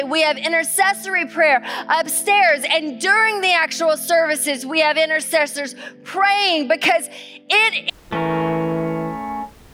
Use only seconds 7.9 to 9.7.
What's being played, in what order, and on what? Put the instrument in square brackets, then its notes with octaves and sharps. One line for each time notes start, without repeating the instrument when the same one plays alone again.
[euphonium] E3 [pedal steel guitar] A3 C#4 A#4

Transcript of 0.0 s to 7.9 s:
we have intercessory prayer upstairs. And during the actual services, we have intercessors praying because it